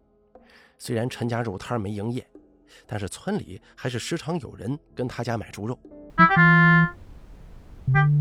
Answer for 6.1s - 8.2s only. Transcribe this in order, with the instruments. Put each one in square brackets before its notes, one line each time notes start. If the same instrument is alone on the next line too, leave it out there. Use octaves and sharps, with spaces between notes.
[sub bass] F3 [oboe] E4
[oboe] G4
[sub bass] E3 [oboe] F4
[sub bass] C3
[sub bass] D3 [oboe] G4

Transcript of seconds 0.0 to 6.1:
虽然陈家肉摊没营业，但是村里还是时常有人跟他家买猪肉，